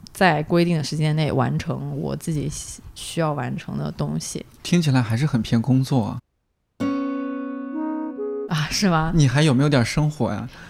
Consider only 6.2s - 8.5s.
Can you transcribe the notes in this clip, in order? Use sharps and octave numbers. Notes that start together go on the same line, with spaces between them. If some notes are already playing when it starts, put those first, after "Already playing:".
B3 C#4
D#4
G#4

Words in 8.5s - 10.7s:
啊，是吗？你还有没有点生活呀？